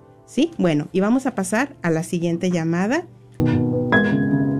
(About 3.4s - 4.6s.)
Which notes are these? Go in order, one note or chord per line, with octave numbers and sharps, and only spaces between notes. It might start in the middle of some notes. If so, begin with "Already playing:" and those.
Already playing: B2 D#3
B2
B3
G#3 G#6
C#3
C#3